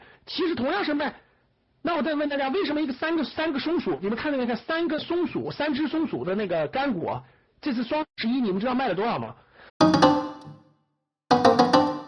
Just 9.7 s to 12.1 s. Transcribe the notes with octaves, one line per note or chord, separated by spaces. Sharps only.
C#4 D#4
C#4
C4 D4
B3 C#4
A#3 C4
B3 C#4
C4 D4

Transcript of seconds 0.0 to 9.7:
其实同样是卖，那我再问大家，为什么一个三个三个松鼠，你们看到没看三个松鼠，三只松鼠的那个干果，这次双十一你们知道卖了多少吗？